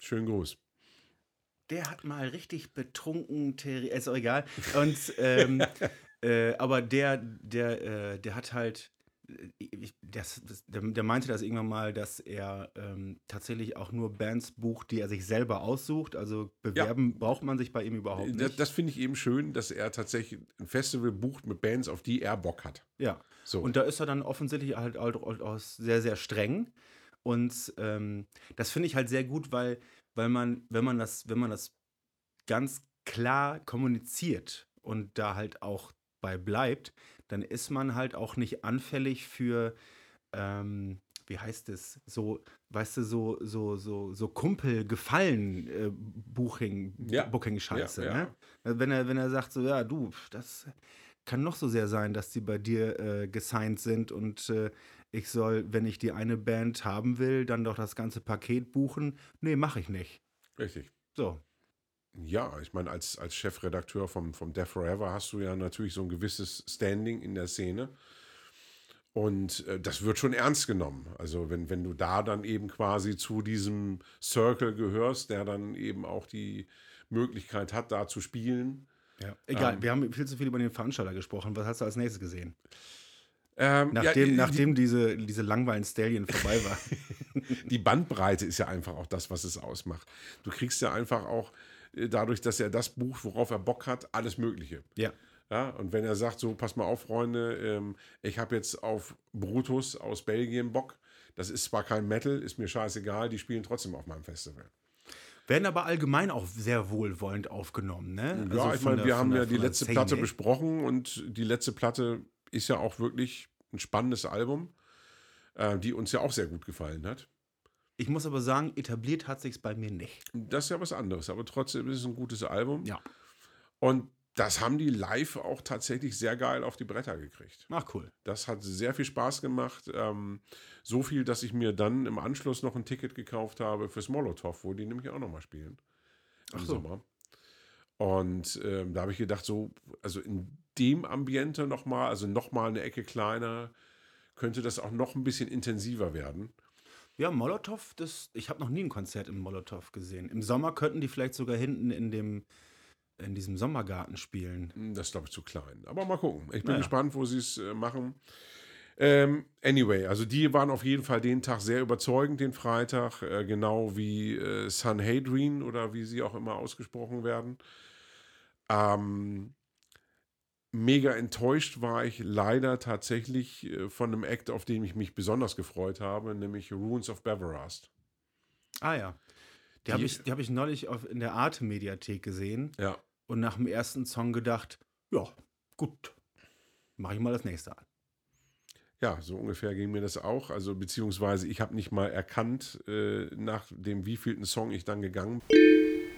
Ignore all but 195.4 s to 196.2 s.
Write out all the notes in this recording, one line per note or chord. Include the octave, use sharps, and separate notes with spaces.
D#4 F4 A4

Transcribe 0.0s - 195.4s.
Schönen Gruß. Der hat mal richtig betrunken, Terry, ist auch egal. Und, ähm, äh, aber der, der, äh, der hat halt, ich, das, das, der, der meinte das irgendwann mal, dass er ähm, tatsächlich auch nur Bands bucht, die er sich selber aussucht. Also bewerben braucht man sich bei ihm überhaupt nicht. Das, das finde ich eben schön, dass er tatsächlich ein Festival bucht mit Bands, auf die er Bock hat. Ja. So. Und da ist er dann offensichtlich halt auch auch sehr, sehr streng. Und ähm, das finde ich halt sehr gut, weil, weil man, wenn man das, wenn man das ganz klar kommuniziert und da halt auch bei bleibt, dann ist man halt auch nicht anfällig für, ähm, wie heißt es, so, weißt du, so, so, so, so Kumpel-Gefallen äh, Ja. Booking-Scheiße, Ja, ne? Wenn er, wenn er sagt so, ja, du, das kann noch so sehr sein, dass die bei dir äh, gesigned sind und äh, ich soll, wenn ich die eine Band haben will, dann doch das ganze Paket buchen. Nee, mache ich nicht. Richtig. So. Ja, ich meine, als, als Chefredakteur vom, vom Death Forever hast du ja natürlich so ein gewisses Standing in der Szene. Und äh, das wird schon ernst genommen. Also wenn, wenn du da dann eben quasi zu diesem Circle gehörst, der dann eben auch die Möglichkeit hat, da zu spielen. Ja. Egal, wir haben viel zu viel über den Veranstalter gesprochen. Was hast du als nächstes gesehen? Ähm, ja, Nachdem, die- nachdem diese, diese langweilen Stallion vorbei war. die Bandbreite ist ja einfach auch das, was es ausmacht. Du kriegst ja einfach auch dadurch, dass er das bucht, worauf er Bock hat, alles Mögliche. ja. Ja, und wenn er sagt, so, pass mal auf, Freunde, ähm, ich habe jetzt auf Brutus aus Belgien Bock. Das ist zwar kein Metal, ist mir scheißegal, die spielen trotzdem auf meinem Festival. Werden aber allgemein auch sehr wohlwollend aufgenommen, ne? ja, Also ich meine, wir haben der- ja die letzte Szene. Platte besprochen und die letzte Platte ist ja auch wirklich ein spannendes Album, äh, die uns ja auch sehr gut gefallen hat. Ich muss aber sagen, etabliert hat sich's bei mir nicht. Das ist ja was anderes, aber trotzdem ist es ein gutes Album. Ja. Und das haben die live auch tatsächlich sehr geil auf die Bretter gekriegt. Ach, cool. Das hat sehr viel Spaß gemacht. Ähm, so viel, dass ich mir dann im Anschluss noch ein Ticket gekauft habe fürs Molotow, wo die nämlich auch nochmal spielen. Im Ach so. Sommer. Und ähm, da habe ich gedacht, so, also in dem Ambiente nochmal, also nochmal eine Ecke kleiner, könnte das auch noch ein bisschen intensiver werden. Ja, Molotow, das, ich habe noch nie ein Konzert im Molotow gesehen. Im Sommer könnten die vielleicht sogar hinten in dem in diesem Sommergarten spielen. Hm, Das ist, glaube ich, zu klein. Aber mal gucken. Ich bin Naja. gespannt, wo sie es äh, machen. Ähm, anyway, also die waren auf jeden Fall den Tag sehr überzeugend, den Freitag, äh, genau wie äh, Sanhedrin oder wie sie auch immer ausgesprochen werden. Ähm, mega enttäuscht war ich leider tatsächlich äh, von einem Act, auf den ich mich besonders gefreut habe, nämlich Ruins of Beverast. Ah ja. Die, Die- habe ich, die hab ich neulich auf, in der Arte-Mediathek gesehen Ja, und nach dem ersten Song gedacht, ja, gut, mache ich mal das nächste an. Ja, so ungefähr ging mir das auch. Also beziehungsweise ich habe nicht mal erkannt, äh, nach dem wievielten Song ich dann gegangen